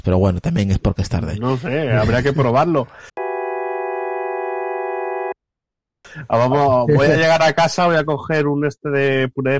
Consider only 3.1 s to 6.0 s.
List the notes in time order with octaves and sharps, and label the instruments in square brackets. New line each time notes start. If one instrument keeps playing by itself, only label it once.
[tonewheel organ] F#4 G4 B4 E5 G#5